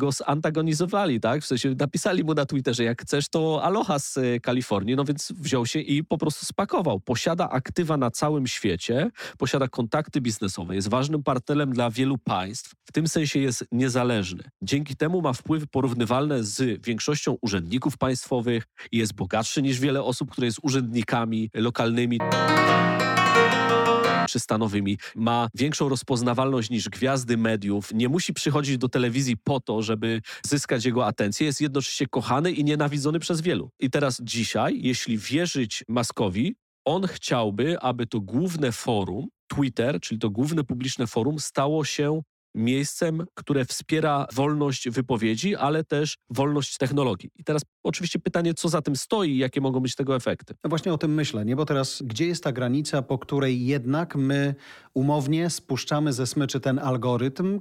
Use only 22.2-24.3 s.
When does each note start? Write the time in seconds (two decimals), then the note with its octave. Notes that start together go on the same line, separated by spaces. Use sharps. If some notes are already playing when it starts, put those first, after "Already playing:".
Already playing: A#2 D#3 F#3 D#4
22.32 C4
22.48 D#4
22.57 F#4
22.66 A#2 F3 G#3
23.00 C4
23.17 F#4
23.26 C5
23.34 A#2 F3 G#3 A#4
23.51 C4
23.69 A#3
23.86 A#3
24.03 C#3 F3 G#3 C4